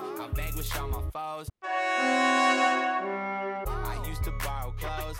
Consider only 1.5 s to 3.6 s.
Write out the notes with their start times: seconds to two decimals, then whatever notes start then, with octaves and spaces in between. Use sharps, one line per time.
1.64 E4 F#4 C#5
1.97 C4
3.00 G3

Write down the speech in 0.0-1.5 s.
I vanquish all my foes.